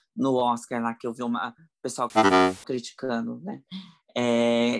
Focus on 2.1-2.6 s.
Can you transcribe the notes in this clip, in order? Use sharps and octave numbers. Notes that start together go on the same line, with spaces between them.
A2
G2
F#2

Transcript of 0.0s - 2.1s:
no Oscar lá que eu vi uma o pessoal